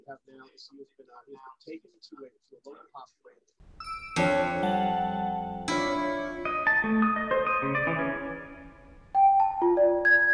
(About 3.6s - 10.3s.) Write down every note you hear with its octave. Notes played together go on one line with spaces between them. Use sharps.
E6 D7
F2 D4 F4 C#5
G3 F#5 A5
D4 E4 F4 C#5
D#5
A5
A3
D#6
D#5
C5
D#6
C#3
D5
E3
C#4
G5
A5
F4
D5
G#6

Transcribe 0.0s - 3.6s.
have now is he has been, uh, he has been taken to a, to a local hospital